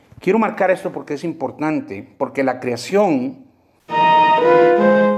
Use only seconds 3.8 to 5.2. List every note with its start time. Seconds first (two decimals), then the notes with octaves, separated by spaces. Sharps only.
3.92 D#5 A#5
4.41 F4 B4
4.77 G#3 C5